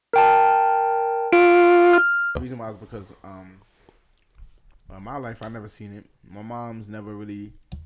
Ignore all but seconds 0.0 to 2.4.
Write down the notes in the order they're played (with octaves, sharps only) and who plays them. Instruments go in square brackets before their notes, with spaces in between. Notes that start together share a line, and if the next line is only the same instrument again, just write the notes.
[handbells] A#4 G5 A5
[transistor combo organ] F4 [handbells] D7
[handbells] F6